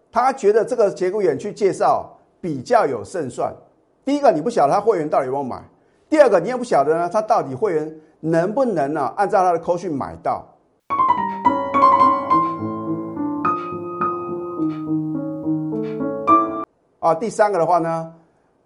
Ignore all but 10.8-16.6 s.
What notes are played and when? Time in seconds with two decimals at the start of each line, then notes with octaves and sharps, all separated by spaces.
10.90 C#6
10.99 C6
11.09 B5
11.17 G3 A#5
11.45 C#4 B5
11.74 C#4 C#6
11.82 C6
11.92 B5
12.00 C#4 C6
12.30 E3 C6
12.59 A2
12.87 E3
13.16 D4
13.44 F3 D#6
13.72 F3
14.00 F3 D#6
14.29 F3
14.57 D#3
14.87 D#3
15.14 C#4
15.43 D#3
15.72 A3
16.00 C#4
16.27 E4 D6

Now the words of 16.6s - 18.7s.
啊？第三个的话呢？